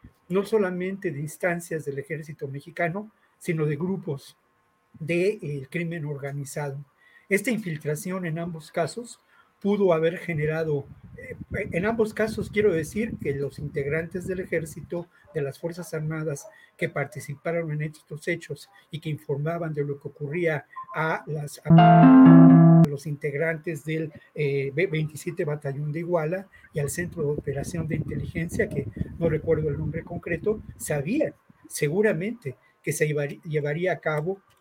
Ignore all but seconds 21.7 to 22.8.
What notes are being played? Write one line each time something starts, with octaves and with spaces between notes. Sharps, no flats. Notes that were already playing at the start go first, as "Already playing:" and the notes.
Already playing: E3
A3 F5
C4
E3
E3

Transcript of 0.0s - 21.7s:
no solamente de instancias del ejército mexicano, sino de grupos del de, crimen organizado. Esta infiltración en ambos casos pudo haber generado, eh, en ambos casos quiero decir que los integrantes del ejército, de las Fuerzas Armadas que participaron en estos hechos y que informaban de lo que ocurría a, las, a